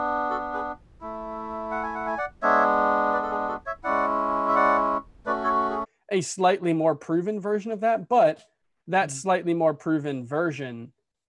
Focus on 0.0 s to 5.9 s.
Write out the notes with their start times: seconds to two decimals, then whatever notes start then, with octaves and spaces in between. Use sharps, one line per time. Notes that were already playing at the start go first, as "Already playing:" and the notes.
Already playing: B3 D4
0.30 F#4 A4
0.53 G#4 B4
1.01 A3 E4
1.71 F#5
1.83 G#5
1.95 F#5
2.06 G#5
2.18 D5 F#5
2.42 G#3 B3 D4 C#5 E5
3.13 B4 D5
3.23 A4
3.31 G#4
3.48 F#4 A4
3.66 C#5 E5
3.84 G#3 C#4 E4 D5 F#5
4.48 E5
4.56 D5 F#5
5.26 A3 C#4 F#4 B4 D5
5.43 A4 C#5
5.70 G#4